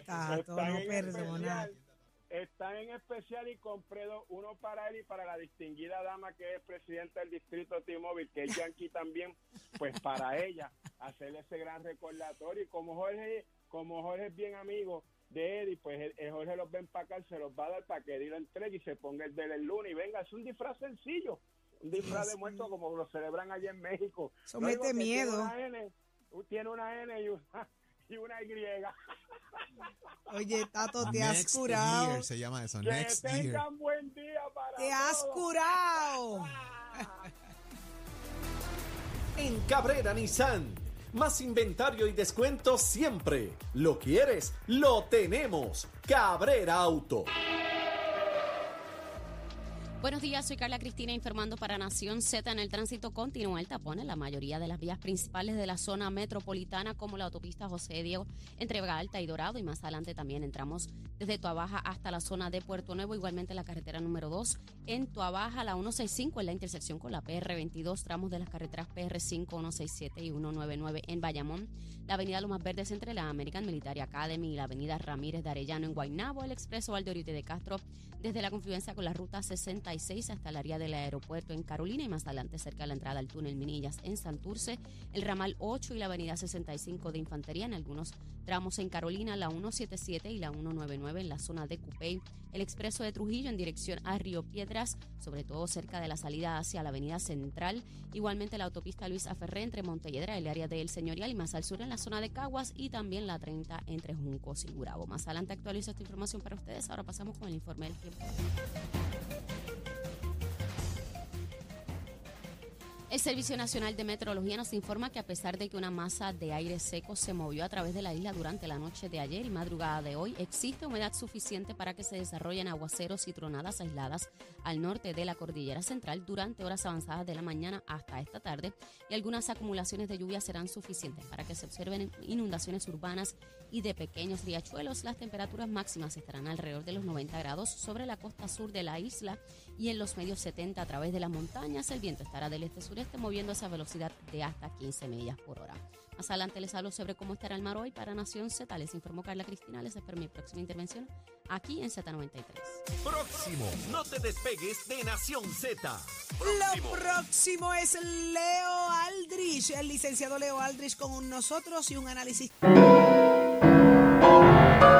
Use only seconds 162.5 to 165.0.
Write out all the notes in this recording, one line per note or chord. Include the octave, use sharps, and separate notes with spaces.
D#3 F#3 G3
C4 E4 A#4 B4
G#1 C#2 E3
C4 E4 F4 C5 G#5 B5
F1 D#2
C#5 F5 D6 D#6 F#6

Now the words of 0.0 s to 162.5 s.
tato, Están no perdona. especial, Están en especial y compré dos, uno para él y para la distinguida dama que es presidenta del distrito T-Mobile, que es Yankee también, pues para ella, hacerle ese gran recordatorio. Y como Jorge, como Jorge es bien amigo de Eddie, pues el, el Jorge los va a empacar, se los va a dar para que Eddie lo entregue y se ponga el del lunes. Y venga, es un disfraz sencillo, un disfraz de muerto como lo celebran allá en México. Eso Lo único mete que tiene miedo. Tiene una N y una, y una Y. Oye, Tato, te has curado. Year se llama eso, Que Next Year. tengan buen día para Te has curado. En Cabrera Nissan. Más inventario y descuentos siempre. Lo quieres, lo tenemos. Cabrera Auto. Buenos días, soy Carla Cristina informando para Nación Z. En el tránsito continúa el tapón en la mayoría de las vías principales de la zona metropolitana, como la autopista José Diego entre Vega Alta y Dorado. Y más adelante también entramos desde Tuabaja hasta la zona de Puerto Nuevo. Igualmente la carretera número 2 en Tuabaja, la 165 en la intersección con la PR22, tramos de las carreteras PR5, 167 y 199 en Bayamón. La avenida Lomas Verdes entre la American Military Academy y la avenida Ramírez de Arellano en Guaynabo. El expreso Valdeorite de Castro desde la confluencia con la ruta 66 hasta el área del aeropuerto en Carolina y más adelante cerca de la entrada al túnel Minillas en Santurce, el ramal 8 y la avenida 65 de Infantería en algunos tramos en Carolina, la 177 y la 199 en la zona de Cupey, el expreso de Trujillo en dirección a Río Piedras, sobre todo cerca de la salida hacia la avenida Central, igualmente la autopista Luis Aferré entre Montelledra, el área del Señorial y más al sur en la zona de Caguas y también la 30 entre Juncos y Gurabo. Más adelante actualizo esta información para ustedes. Ahora pasamos con el informe del tiempo. El Servicio Nacional de Meteorología nos informa que a pesar de que una masa de aire seco se movió a través de la isla durante la noche de ayer y madrugada de hoy, existe humedad suficiente para que se desarrollen aguaceros y tronadas aisladas al norte de la cordillera central durante horas avanzadas de la mañana hasta esta tarde y algunas acumulaciones de lluvia serán suficientes para que se observen inundaciones urbanas y de pequeños riachuelos. Las temperaturas máximas estarán alrededor de los 90 grados sobre la costa sur de la isla y en los medios 70 a través de las montañas. El viento estará del este-sureste moviéndose a velocidad de hasta 15 millas por hora. Más adelante les hablo sobre cómo estará el mar hoy para Nación Z. Les informó Carla Cristina. Les espero mi próxima intervención aquí en Z93. Próximo. No te despegues de Nación Z. Lo próximo es Leo Aldrich, el licenciado Leo Aldrich con nosotros y un análisis